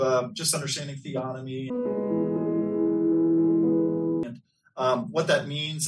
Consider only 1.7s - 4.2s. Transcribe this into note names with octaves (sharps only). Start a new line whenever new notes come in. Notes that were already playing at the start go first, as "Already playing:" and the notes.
Already playing: B3
G#3
E3
G#3
E3
E3
E3
G#3
B3
E3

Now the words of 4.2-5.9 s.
and um, what that means